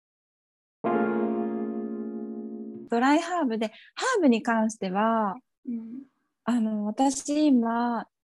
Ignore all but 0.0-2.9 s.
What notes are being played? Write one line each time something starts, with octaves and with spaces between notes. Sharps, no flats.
A3 A#3 C#4 F4 G#4